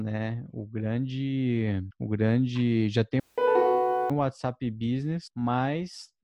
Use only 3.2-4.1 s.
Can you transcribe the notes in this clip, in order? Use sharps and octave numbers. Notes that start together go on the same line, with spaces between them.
B4
A4
F#4